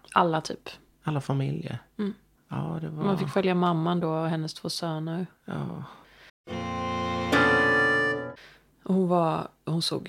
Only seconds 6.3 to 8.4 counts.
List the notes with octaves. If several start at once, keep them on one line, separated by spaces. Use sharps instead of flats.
F2 A#2 C4
B2 D3 B3 C#4 D5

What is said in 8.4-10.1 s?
Hon var, hon såg